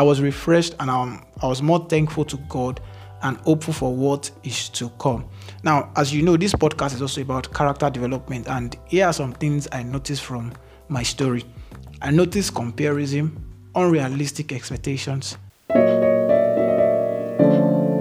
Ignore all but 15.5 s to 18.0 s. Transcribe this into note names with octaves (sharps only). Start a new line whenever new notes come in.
E5
A#2 F#3 A#3 C#5 D#5
C#5 D#5
D5 E5
A#2 F#3 A#3 E5
D#5
D5 E5
D3 F3 A3 C#4 D5